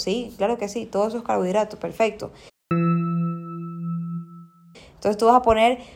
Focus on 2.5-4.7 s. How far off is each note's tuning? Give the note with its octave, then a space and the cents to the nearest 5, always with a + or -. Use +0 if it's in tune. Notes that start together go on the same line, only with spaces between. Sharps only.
E3 +45 E6 -10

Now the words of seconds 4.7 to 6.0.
Entonces tú vas a poner